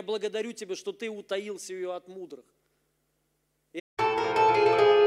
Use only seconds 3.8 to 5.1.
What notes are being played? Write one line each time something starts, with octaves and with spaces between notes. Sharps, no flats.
A2 A4
A#4
F3
A4
F3
G#4
A4
F3
G#4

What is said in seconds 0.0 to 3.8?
благодарю Тебя, что Ты утаился ее от мудрых и